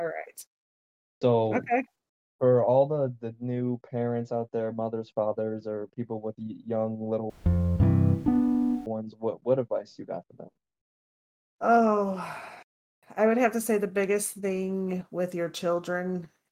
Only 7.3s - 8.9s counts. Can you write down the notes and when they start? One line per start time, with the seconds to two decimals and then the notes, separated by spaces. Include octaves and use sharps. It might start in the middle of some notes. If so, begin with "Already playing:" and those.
7.46 F2
7.80 G2 C3 D#3 E3
8.26 B3 D4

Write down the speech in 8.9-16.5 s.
ones, what what advice you got for them? Oh, I would have to say the biggest thing with your children